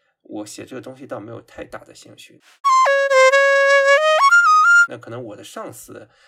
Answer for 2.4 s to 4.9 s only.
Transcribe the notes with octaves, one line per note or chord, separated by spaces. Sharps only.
C#6
C6
C#5
C#5
C5
C#5
D#5
C#6
F6
F6
D#6
F6